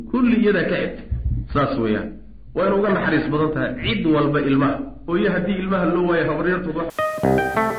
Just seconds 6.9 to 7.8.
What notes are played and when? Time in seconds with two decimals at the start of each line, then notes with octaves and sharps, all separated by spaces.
6.99 D#5
7.23 C2
7.38 G5
7.57 A3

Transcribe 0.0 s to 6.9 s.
kulli iyadaa ka xigta saas weeyaan. Waa ina uga naxariis badan tahay cid walba ilmaha. Hooyo haddii ilmaha loo waayo habaryartood wax